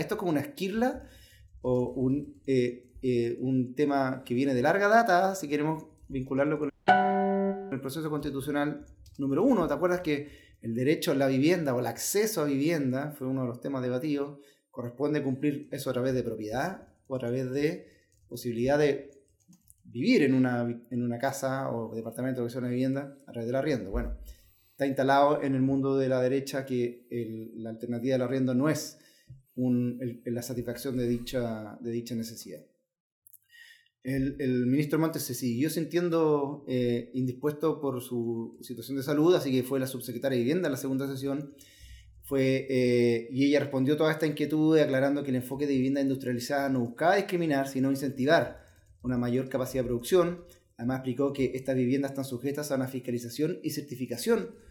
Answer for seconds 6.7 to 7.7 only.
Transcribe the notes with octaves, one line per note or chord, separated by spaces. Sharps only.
G3 F#5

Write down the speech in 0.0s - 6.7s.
Esto es como una esquirla o un, eh, eh, un tema que viene de larga data, si queremos vincularlo con